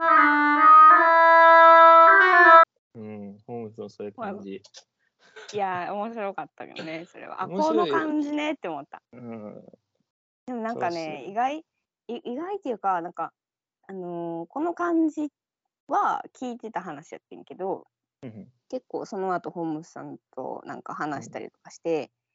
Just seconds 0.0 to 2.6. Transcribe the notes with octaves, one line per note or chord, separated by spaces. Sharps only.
E4
D#4
D4
D#4
F4
E4
G4
F#4
F4
E4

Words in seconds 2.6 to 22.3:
うん。ホームズのそういう感じ、いや面白かったけどねそれは。あこの感じねって思った。うん。でもなんかね意外い意外っていうかなんかあのーこの感じは聞いてた話やってんけどうん結構その後ホームズさんとなんか話したりとかして、